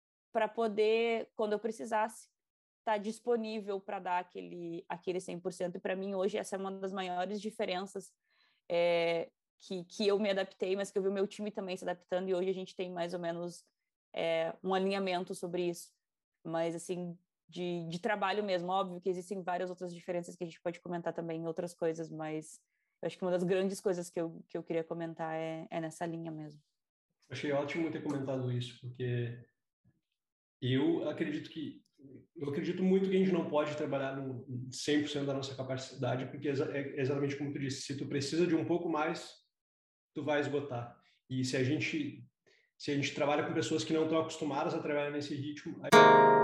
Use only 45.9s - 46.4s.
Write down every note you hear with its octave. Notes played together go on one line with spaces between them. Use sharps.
C3 D#3 G#3 A#3